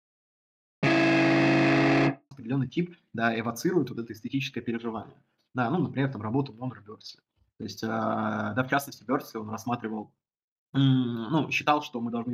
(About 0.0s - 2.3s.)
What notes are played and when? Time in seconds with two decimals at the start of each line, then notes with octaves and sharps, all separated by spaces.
0.84 C#3 E4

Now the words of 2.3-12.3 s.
определенный тип, да, эвоцируют вот это эстетическое переживание. Да, ну, например, там работу Боннера Бёрси. То есть, а, да, в частности, Бёрси, он рассматривал ну, считал, что мы должны